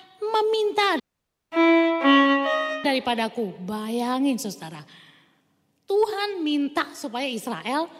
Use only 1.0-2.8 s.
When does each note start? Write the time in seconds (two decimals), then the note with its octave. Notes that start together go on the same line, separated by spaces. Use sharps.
1.54 E4
2.02 C#4
2.44 D#5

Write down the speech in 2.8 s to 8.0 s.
daripadaku. Bayangin saudara, Tuhan minta supaya Israel